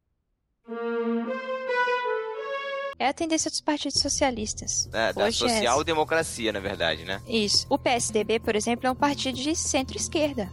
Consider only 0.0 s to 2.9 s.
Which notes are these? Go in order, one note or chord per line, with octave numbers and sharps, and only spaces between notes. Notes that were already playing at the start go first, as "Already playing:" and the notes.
A#3
C5
B4
A4
C#5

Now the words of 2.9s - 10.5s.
É a tendência dos partidos socialistas. É, da Hoje é essa. social-democracia, na verdade, né? Isso. O PSDB, por exemplo, é um partido de centro-esquerda.